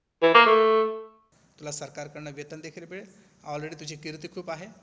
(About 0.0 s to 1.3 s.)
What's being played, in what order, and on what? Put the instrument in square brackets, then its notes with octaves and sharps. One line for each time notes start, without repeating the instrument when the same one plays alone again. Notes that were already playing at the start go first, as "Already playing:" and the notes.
[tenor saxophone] E3
A#3
A3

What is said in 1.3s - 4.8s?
तुला सरकारकडनं वेतन देखील मिळेल. ऑलरेडी तुझी कीर्ती खूप आहे.